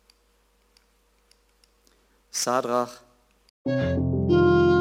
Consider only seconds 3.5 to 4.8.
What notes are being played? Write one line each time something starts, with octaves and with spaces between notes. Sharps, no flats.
C3 C#5
F2
C3
G3
D#3 F4
D#3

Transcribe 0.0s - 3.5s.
Sadrach,